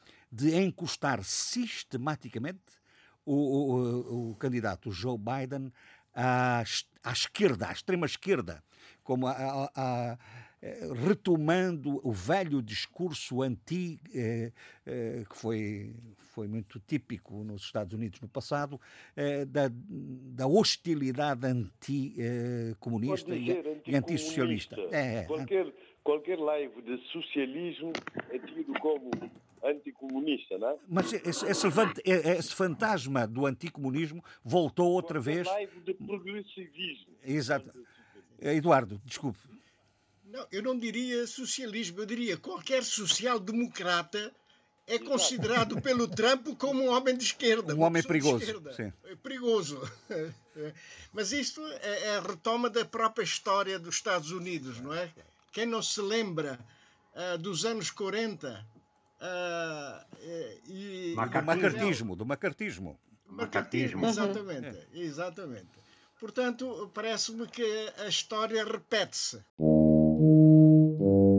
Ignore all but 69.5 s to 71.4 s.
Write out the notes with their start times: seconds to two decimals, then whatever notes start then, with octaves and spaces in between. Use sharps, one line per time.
69.60 D#2
70.19 D#3
71.00 G2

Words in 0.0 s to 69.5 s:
de encostar sistematicamente o, o, o candidato Joe Biden à, à, esquerda, à extrema esquerda, como a, a, a, retomando o velho discurso anti eh, eh, que foi, foi muito típico nos Estados Unidos no passado, eh, da, da hostilidade anti-comunista e, e antissocialista. É, é, qualquer, qualquer live de socialismo é tido como anticomunista, não é? Mas esse, esse, esse fantasma do anticomunismo voltou outra vez. de progressivismo. Exato. Eduardo, desculpe. Não, eu não diria socialismo, eu diria qualquer social-democrata é considerado pelo Trump como um homem de esquerda. Um homem perigoso. Sim. É perigoso. Mas isto é, é a retoma da própria história dos Estados Unidos, não é? Quem não se lembra uh, dos anos 40 Uh, e, do macartismo, do macartismo. Macartismo, exatamente, uhum. exatamente. Portanto, parece-me que a história repete-se.